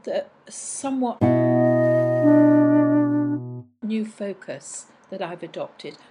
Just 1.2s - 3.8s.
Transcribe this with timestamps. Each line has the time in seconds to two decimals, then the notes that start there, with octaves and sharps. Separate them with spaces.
1.21 B2 E4 D#5 F#5
2.22 D4